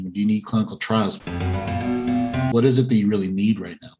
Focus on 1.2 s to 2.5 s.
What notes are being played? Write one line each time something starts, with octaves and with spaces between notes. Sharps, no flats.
F2
F#2
G2
A#2
B2
A#2
C3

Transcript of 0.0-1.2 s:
Would you need clinical trials?